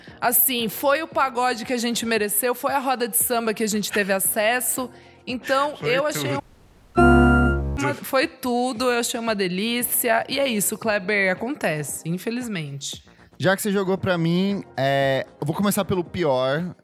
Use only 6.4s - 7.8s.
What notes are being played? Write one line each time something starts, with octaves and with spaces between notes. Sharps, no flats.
C#2 B3 F4 F6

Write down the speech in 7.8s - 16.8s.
uma. Foi tudo, eu achei uma delícia. E é isso, Kleber, acontece, infelizmente. Já que você jogou pra mim, é, eu vou começar pelo pior,